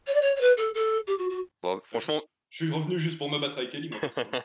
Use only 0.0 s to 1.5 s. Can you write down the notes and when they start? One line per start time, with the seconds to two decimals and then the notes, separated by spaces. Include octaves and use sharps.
0.06 C#5
0.13 D5
0.21 C#5
0.35 C#5
0.40 B4
0.57 A4
0.74 A4
1.07 G4
1.18 F#4
1.29 F#4